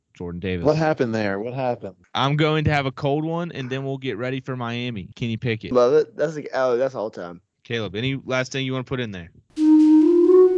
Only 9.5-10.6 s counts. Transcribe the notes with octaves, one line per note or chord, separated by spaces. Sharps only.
D#4
D#4
F4
F#4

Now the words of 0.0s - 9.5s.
Jordan Davis. What happened there? What happened? I'm going to have a cold one, and then we'll get ready for Miami. Kenny Pickett. Love it. That's like oh, that's all time. Caleb, any last thing you want to put in there?